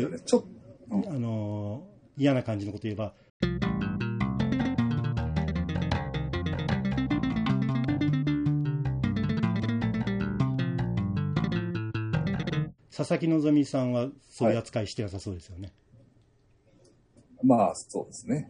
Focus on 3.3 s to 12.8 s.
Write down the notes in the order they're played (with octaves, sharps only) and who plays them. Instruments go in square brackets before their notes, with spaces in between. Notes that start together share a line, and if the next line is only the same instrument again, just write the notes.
[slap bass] C2 F3
A1 G3
G2
A#2
C2
F1 A3
C4
F1 A#3
C4
A#2 A#3
D3
A#2
D3
D#2 D#3
D#2 G3
G3
F2 F3
D#3
F1
D#3
C2 D3
C2 D#3
F2 F3
D#3
F1
D#3
C2 G3
G3
C2
C4
A1 D4
C4
A1
A3
C3 G3
A3
C3
A#3
G1 D4
D4
D3
C4
D2 D4
D3
C3
C2
G2 A#3
A3
D3
A3
D#3
A2 F3
G3
A2 A3
A#3
A#1 A3
A3
A#1
G3
D2
C3
A#2 F3
A#1
G2
D3
A1 F3
G3
A2 F3
A2
A2
F1 D#3
G3
F1
D#3
F3
D3 D#3